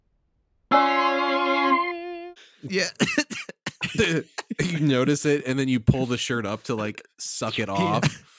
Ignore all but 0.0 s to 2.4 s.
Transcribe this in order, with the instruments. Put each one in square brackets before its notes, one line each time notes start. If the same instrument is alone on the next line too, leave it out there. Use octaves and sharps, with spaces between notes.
[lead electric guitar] C#4 [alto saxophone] F4 [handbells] D5 G#5 E6 [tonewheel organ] C6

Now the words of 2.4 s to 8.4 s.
Yeah. you notice it, and then you pull the shirt up to like suck it off.